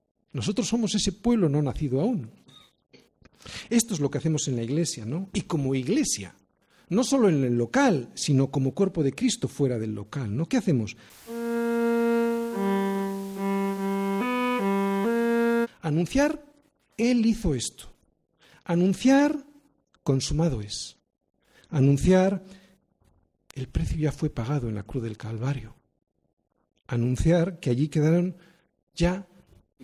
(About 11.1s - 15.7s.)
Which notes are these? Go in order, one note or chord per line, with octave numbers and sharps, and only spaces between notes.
A#3
G3
G3
G3
B3
G3
A#3